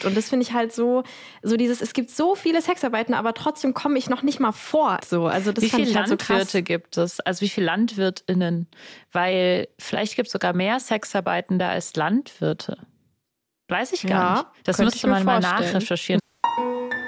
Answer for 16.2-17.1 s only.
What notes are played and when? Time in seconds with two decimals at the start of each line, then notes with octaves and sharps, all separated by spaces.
16.44 A#5
16.57 B3
16.91 A6